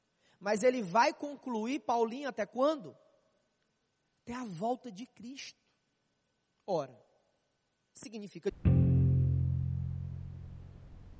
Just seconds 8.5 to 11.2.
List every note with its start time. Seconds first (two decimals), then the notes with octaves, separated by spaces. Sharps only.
8.65 F2 C3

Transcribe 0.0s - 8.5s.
Mas ele vai concluir, Paulinho, até quando? Até a volta de Cristo. Ora, significa